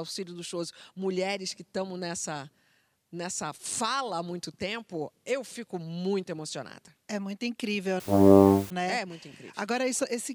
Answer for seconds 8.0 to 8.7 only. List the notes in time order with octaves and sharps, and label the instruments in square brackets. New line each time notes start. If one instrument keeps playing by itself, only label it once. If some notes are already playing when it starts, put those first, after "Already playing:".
[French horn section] G2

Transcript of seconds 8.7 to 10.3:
né? É muito incrível. Agora, isso- esse